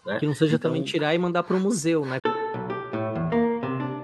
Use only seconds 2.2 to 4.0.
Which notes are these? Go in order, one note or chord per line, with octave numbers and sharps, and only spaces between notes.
A4
B1
G4
A2
E2
A#3
C3
D4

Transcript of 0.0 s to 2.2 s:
Né? Que não seja então... também tirar e mandar para o museu, né?